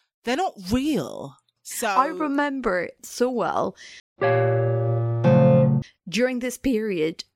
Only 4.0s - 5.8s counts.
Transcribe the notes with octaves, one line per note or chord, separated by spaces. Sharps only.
A#2 G4 C#5 F5
F2 C#3 F3 F#3 A3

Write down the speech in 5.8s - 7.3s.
during this period.